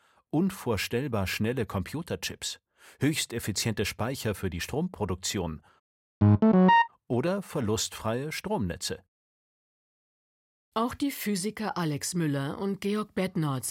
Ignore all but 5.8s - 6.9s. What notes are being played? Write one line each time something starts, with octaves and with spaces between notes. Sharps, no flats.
G#2
A3
F#3
A#5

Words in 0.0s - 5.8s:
Unvorstellbar schnelle Computerchips, höchst effiziente Speicher für die Stromproduktion